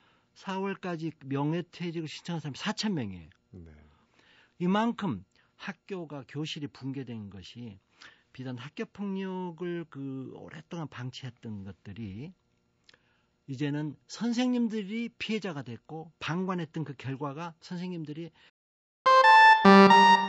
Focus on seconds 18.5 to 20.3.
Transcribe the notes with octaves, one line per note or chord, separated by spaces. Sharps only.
C5
A5
G3
A#5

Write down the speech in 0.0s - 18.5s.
4월까지 명예퇴직을 신청한 사람이 4천 명이에요. 네. 이만큼 학교가 교실이 붕괴된 것이 비단 학교 폭력을 그 오랫동안 방치했던 것들이 이제는 선생님들이 피해자가 됐고 방관했던 그 결과가 선생님들이